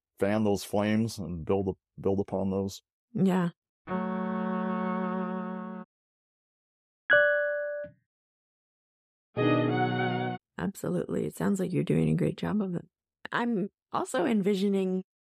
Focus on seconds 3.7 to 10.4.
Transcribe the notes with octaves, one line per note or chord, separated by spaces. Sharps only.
F#3 A3
D5 F#6 G#6
B2 D#3 D4 G#4 D#5
F#3 F#5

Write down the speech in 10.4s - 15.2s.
absolutely. It sounds like you're doing a great job of it. I'm also envisioning